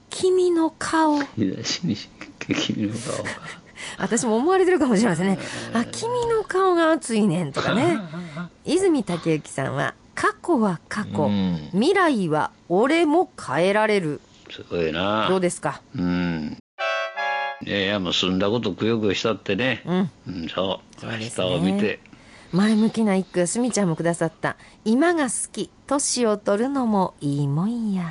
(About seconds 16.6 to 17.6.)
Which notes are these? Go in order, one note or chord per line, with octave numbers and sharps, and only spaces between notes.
F#4 C#5 D5 E5 G5
G3 C#5 F5 G#5